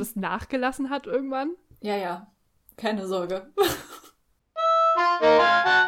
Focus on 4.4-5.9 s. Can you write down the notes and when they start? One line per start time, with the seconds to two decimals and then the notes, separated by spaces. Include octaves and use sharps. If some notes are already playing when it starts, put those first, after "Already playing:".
4.58 E5
4.97 F4 C6
5.22 A#3 D#4
5.39 F5 G#5 C6
5.66 F#4 F#5 A5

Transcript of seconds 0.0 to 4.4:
es nachgelassen hat irgendwann. Ja, ja. Keine Sorge.